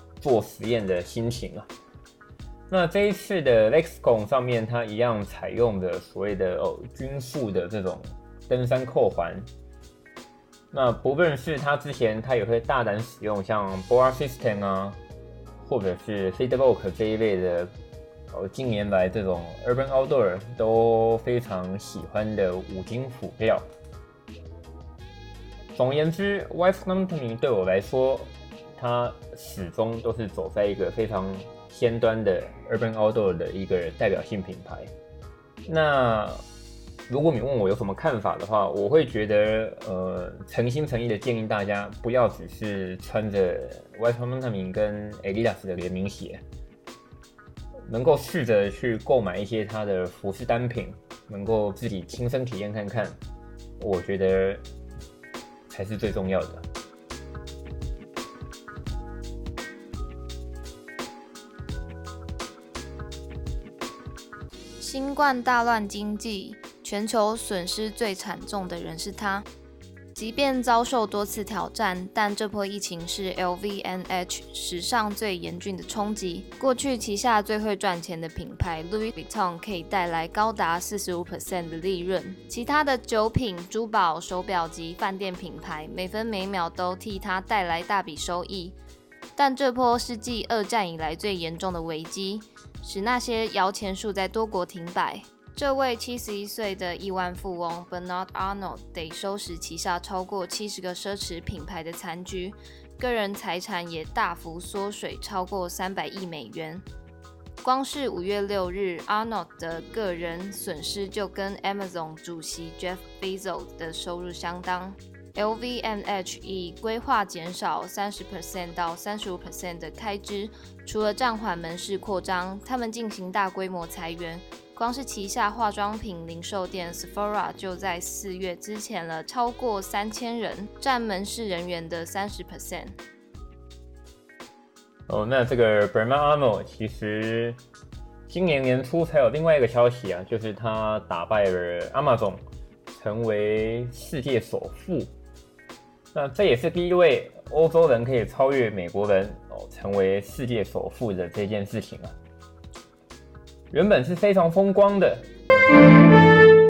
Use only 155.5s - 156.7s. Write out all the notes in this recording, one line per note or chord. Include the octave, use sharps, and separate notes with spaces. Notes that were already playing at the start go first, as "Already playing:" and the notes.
Already playing: C5
E3 A3 D4
A4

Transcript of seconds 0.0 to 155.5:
做实验的心情啊。那这一次的 Lexcon 上面，它一样采用的所谓的哦均富的这种 登山扣环。那不论是它之前，它也会大胆使用像 Bora System 啊，或者是 f e d e v o k 这一类的。哦，近年来这种 urban outdoor 都非常喜欢的五金辅料。总而言之，White Mountain 对我来说，它始终都是走在一个非常 先端的 urban outdoor 的一个代表性品牌。那 如果你问我有什么看法的话，我会觉得，呃，诚心诚意的建议大家不要只是穿着 White Mountain 跟 Adidas 的联名鞋。能够试着去购买一些它的服饰单品，能够自己亲身体验看看，我觉得才是最重要的。新冠大乱经济，全球损失最惨重的人是他。即便遭受多次挑战，但这波疫情是 LVMH 史上最严峻的冲击。过去旗下最会赚钱的品牌 Louis Vuitton 可以带来高达四十五 percent 的利润，其他的酒品、珠宝、手表及饭店品牌每分每秒都替他带来大笔收益。但这波是继二战以来最严重的危机，使那些摇钱树在多国停摆。这位七十一岁的亿万富翁 Bernard Arnold 得收拾旗下超过七十个奢侈品牌的残局，个人财产也大幅缩水，超过三百亿美元。光是五月六日，Arnold 的个人损失就跟 Amazon 主席 Jeff Bezos 的收入相当。LVMH 已规划减少三十 percent 到三十五 percent 的开支，除了暂缓门市扩张，他们进行大规模裁员。光是旗下化妆品零售店 Sephora 就在四月之前了超过三千人，占门市人员的三十 percent。哦，那这个 Bernard Arnold 其实 今年年初才有另外一个消息啊，就是他打败了 Amazon，成为世界首富。那这也是第一位欧洲人可以超越美国人哦，成为世界首富的这件事情啊。原本是非常风光的，